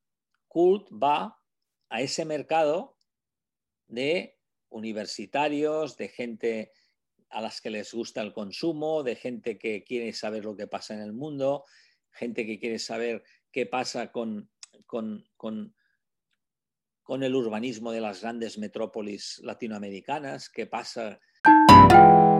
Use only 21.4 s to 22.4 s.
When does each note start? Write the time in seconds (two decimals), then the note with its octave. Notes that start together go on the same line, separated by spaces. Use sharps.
21.45 D#4 A5 G6
21.69 A#1 G2 C3 G#3 B5
21.90 E3 G#3 F4 F#5 G5